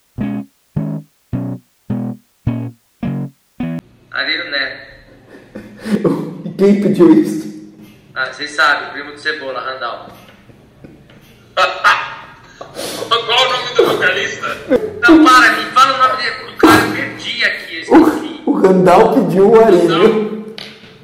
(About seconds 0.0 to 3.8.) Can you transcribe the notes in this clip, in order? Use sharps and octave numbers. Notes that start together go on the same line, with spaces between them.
B2 G#3 C#4
D#3 G#3 C#4
B2 F#3 C#4
B2 G#3 B3
A#2 A#3 C#4
C#3 F#3 A#3
E3 B3